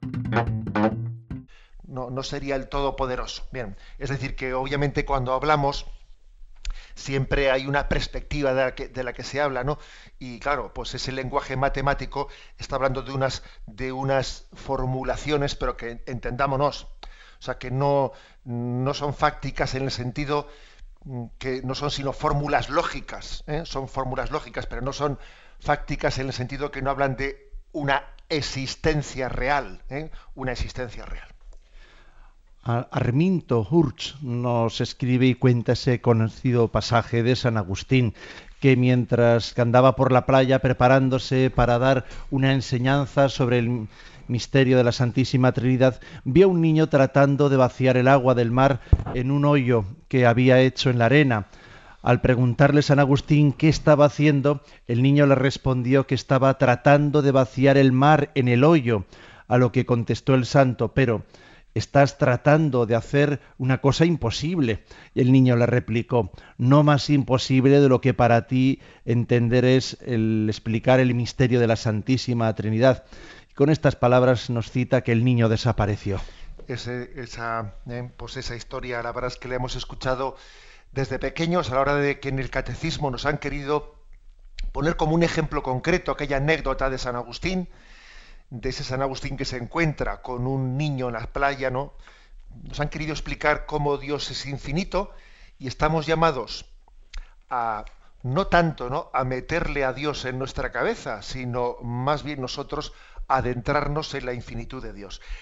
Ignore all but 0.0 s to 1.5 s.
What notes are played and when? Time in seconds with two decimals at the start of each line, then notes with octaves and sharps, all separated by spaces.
0.03 C3
0.14 B2
0.25 B2
0.32 A2
0.36 A#2
0.47 A2
0.67 G2
0.75 G#2
0.83 A2
0.91 A#2
1.30 C3